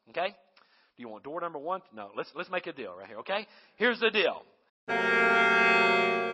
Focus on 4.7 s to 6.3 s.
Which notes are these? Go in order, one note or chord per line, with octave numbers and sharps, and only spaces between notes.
C3 F#3 A3 A#3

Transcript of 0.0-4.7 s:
Okay? You want door number one? No, let's, let's make a deal right here, okay? Here's the deal.